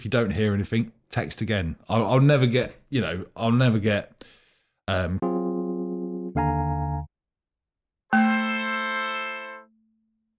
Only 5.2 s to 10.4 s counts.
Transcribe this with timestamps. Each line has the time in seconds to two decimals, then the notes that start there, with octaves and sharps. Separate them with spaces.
5.22 F#3 C4 F4 G#4
6.35 D#2 D3 F5 G#5 A#5
8.13 A3 E4 A4 C5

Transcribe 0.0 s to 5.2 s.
you don't hear anything, text again. I'll, I'll never get, you know, I'll never get um,